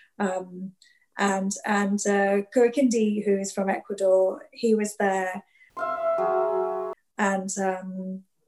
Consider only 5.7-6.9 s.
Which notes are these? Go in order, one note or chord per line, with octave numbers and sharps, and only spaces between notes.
E5 F5 C6
F#3 G#4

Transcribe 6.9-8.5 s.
and um,